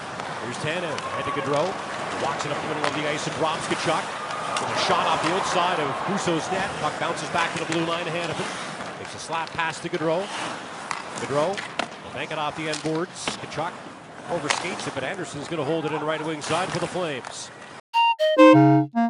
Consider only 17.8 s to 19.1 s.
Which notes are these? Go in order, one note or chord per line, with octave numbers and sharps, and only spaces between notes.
A#5
D#5
D#4 C5
C#3
A#3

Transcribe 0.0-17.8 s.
Here's Tanev, head to Gaudreau. Walks it up the middle of the ice and drops Tkachuk. With a shot off the outside of Husso's net. Puck bounces back to the blue line of Hanifin. Makes a slap pass to Gaudreau. Gaudreau will bank it off the end boards. Tkachuk overskates it, but Andersson's going to hold it in right wing side for the Flames.